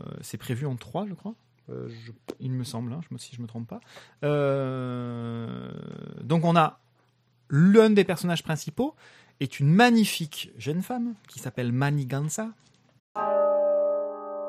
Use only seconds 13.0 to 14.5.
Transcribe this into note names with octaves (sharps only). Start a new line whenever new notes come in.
G#3 D4 G4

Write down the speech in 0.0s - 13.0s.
c'est prévu en trois, je crois. Euh, je- il me semble, hein, si je me trompe pas. Euh, donc on a l'un des personnages principaux est une magnifique jeune femme qui s'appelle Manigansa.